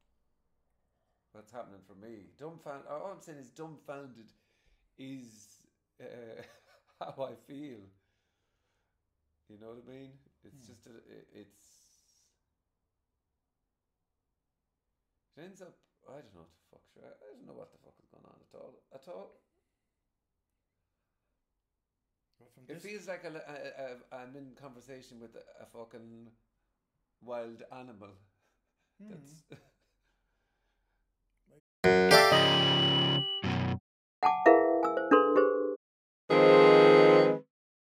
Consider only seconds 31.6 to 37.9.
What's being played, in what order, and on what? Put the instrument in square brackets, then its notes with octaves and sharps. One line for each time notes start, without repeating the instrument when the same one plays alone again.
[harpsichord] F#2 [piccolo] F#6
[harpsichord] G4 C6 D6 [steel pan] A4 D5 E5 [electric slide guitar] F5
[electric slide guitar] C#3 F3 C#4 [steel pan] D#5 [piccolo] F#7
[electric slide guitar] F#2 B2
[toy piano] F#5 G#5 A5 D6
E4 G#4 A#4 B4 E5 F5
G#5 E6
C5
D4 G#4 A4 B4 C6
G4 G#4 B4 C5
[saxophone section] D#3 F3 G#3 C4 G#4 B4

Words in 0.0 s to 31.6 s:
what's happening for me. Dumbfounded. All I'm saying is dumbfounded is uh, how I feel. You know what I mean? It's Hmm. just a, it, it's it ends up. I don't know what the fuck. Sure, I don't know what the fuck is going on at all. At all. Well, It feels like a, a, a, I'm in conversation with a, a fucking wild animal. Hmm. That's well,